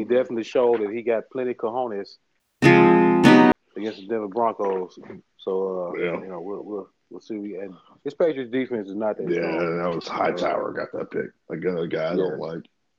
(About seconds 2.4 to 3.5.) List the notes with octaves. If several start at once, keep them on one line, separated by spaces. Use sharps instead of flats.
F3 G#3 C4
F#3 B3 D#4 G4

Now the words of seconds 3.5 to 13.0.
against the Denver Broncos. So, uh, Yeah. you know, we'll, we'll, we'll see. We, and his Patriots defense is not that strong. Yeah, strong. that was Hightower got that pick. Like a guy I don't like